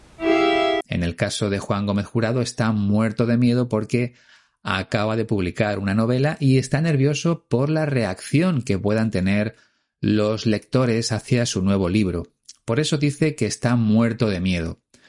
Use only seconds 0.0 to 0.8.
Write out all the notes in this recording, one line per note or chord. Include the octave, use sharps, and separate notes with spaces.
E4 G4 G#4 E5 F5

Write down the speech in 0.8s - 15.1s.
En el caso de Juan Gómez Jurado está muerto de miedo porque acaba de publicar una novela y está nervioso por la reacción que puedan tener los lectores hacia su nuevo libro. Por eso dice que está muerto de miedo.